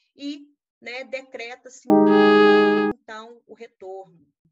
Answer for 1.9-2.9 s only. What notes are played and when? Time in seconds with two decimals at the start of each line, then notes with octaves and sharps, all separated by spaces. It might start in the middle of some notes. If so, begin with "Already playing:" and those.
Already playing: G#3 D#4 G4
2.10 G#4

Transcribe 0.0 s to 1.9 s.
e né, decreta-se